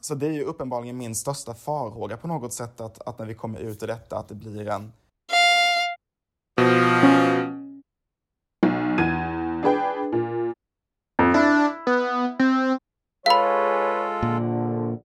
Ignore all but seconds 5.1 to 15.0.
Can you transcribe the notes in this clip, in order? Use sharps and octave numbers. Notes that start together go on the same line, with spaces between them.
F5
B2 F3
C#4
B1
E2 G#6 D#7
D4 G#4 B4 G5
A#2
F2
D4 E4
B3
C4
G#3 F4 G#4 A4 B4 C#5 F5 B5
A#1 A#2 D3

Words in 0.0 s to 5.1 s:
Så det är ju uppenbarligen min största farhåga på något sätt att, att när vi kommer ut ur detta att det blir en,